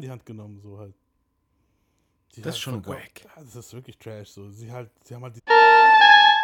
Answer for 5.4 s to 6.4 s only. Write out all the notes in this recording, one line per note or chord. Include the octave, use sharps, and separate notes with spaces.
A#4 A5
G#5